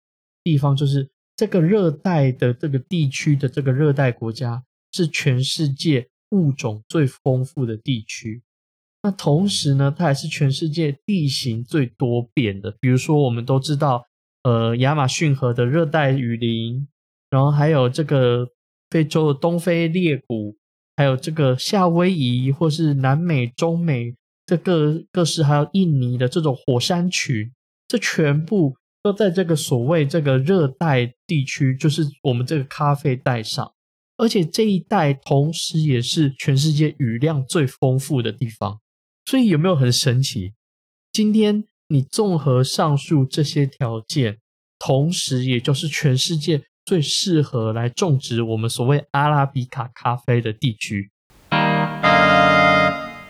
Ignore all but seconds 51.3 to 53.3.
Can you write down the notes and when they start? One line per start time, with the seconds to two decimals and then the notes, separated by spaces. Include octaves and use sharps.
51.52 D#3 G3 A#3
52.03 F#2 D3 A#3 D#5 F5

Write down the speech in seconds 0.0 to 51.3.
地方就是这个热带的这个地区的这个热带国家是全世界物种最丰富的地区。那同时呢，它也是全世界地形最多变的。比如说，我们都知道。呃，亚马逊河的热带雨林，然后还有这个非洲的东非裂谷，还有这个夏威夷或是南美、中美这各各式，还有印尼的这种火山群，这全部都在这个所谓这个热带地区，就是我们这个咖啡带上，而且这一带同时也是全世界雨量最丰富的地方，所以有没有很神奇？今天。你综合上述这些条件，同时也就是全世界最适合来种植我们所谓阿拉比卡咖啡的地区，